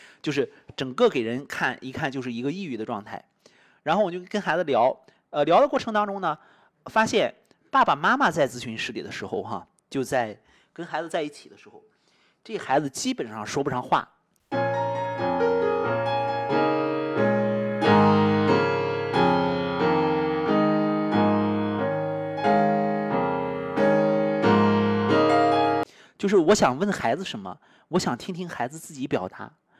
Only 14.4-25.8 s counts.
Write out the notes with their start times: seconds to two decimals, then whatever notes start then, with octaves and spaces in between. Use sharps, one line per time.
14.52 A#2 F3 C#4 G#5
14.74 A#5
14.95 A#5
15.17 F2 F3 C#4 G#5
15.40 A#4
15.62 G#4
15.84 A#2 A#3 C#4 A#4
16.06 G#5
16.28 G#5
16.49 C#3 A#3 D#4 G#5
17.15 A#2 G#3 C#4
17.81 G#2 D#3 A#3 D#4 G#5
18.48 C#3 F3 A#3 C#4
19.13 F2 C#3 F3 G#5
19.79 F2 D#3 A#3
20.46 D#3 G#3 D#4
21.12 G#2 F3 A#3 D#4 G#5
21.78 D#3 C#4
22.37 G#5
22.44 D#3 G#3 C#4 F5
23.10 F2 C#3 A#3
23.76 D#3 G#3 C#4
24.42 G#2 F3 A#3
25.08 C#3 A#3 D#4
25.29 F5
25.52 G#5